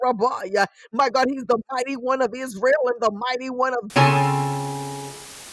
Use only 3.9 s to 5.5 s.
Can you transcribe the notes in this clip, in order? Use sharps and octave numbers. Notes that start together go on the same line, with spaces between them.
C#3 C4 F4 A4 G#5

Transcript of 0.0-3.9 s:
Rabbiah. My God, he's the mighty one of Israel and the mighty one of